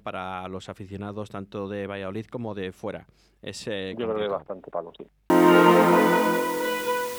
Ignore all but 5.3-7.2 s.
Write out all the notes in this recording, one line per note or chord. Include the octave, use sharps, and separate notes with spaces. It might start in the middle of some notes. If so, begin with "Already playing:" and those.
Already playing: F3 A3 C4 D#4
A#4
B4
B4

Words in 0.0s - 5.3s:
Para los aficionados tanto de Valladolid como de fuera. Es, eh, Yo creo que es bastante palo, sí.